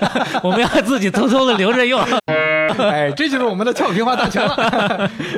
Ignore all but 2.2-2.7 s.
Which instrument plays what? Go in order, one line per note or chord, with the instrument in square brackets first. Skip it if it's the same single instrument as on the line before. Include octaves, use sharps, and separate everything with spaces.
[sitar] D#3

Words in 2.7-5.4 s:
哎，这就是我们的俏皮话大全了。